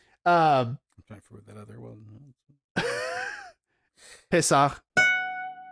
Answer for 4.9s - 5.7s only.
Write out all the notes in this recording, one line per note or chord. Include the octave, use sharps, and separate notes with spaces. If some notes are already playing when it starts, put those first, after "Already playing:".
F#5